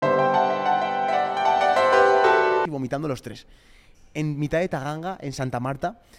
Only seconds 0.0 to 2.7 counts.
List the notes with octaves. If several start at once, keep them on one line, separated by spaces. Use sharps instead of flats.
D3 G3 B3 C5 E5
E5 G5
F#5 A5
E5 G5
F#5 A5
E5 G5
E5
D5 F#5
G5
F#5 A5
D5 F#5
C5 E5
G4 B4
F#4 A4